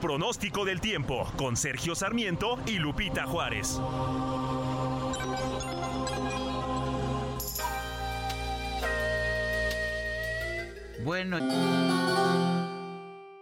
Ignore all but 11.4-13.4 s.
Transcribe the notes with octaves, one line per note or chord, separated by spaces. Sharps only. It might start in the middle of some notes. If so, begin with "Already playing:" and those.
Already playing: C3
F3 G#4
G4
C3
F3 F#4
C3 F#4
G4
F3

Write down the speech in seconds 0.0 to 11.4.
pronóstico del tiempo con Sergio Sarmiento y Lupita Juárez. Bueno,